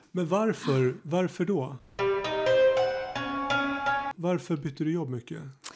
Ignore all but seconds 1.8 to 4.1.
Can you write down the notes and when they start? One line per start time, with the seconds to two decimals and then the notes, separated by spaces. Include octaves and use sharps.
1.99 G3
2.24 D#4
2.46 C5
2.77 F#5
3.15 C#4
3.50 C#4
3.86 C#4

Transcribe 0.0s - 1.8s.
Men varför, varför då?